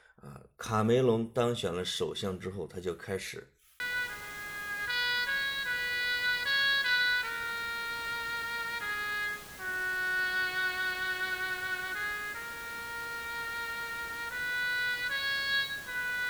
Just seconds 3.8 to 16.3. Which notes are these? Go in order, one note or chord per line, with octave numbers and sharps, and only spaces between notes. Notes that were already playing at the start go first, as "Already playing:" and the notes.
Already playing: B4
G#4
B4
C#5
B4
C#5
B4
A#4
G#4
F#4
G#4
A#4
B4
C#5
B4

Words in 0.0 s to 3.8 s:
啊，卡梅隆当选了首相之后，他就开始